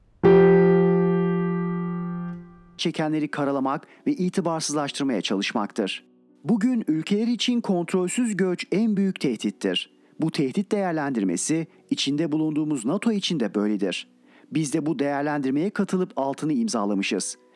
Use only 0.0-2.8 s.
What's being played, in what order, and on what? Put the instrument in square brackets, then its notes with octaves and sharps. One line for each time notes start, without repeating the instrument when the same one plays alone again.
[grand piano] F3 G4